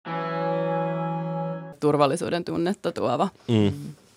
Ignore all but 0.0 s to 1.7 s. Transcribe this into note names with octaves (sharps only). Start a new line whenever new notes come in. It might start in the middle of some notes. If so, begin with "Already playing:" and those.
E3 F#3 C#4 G#5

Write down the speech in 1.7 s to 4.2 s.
turvallisuuden tunnetta tuova. Mm.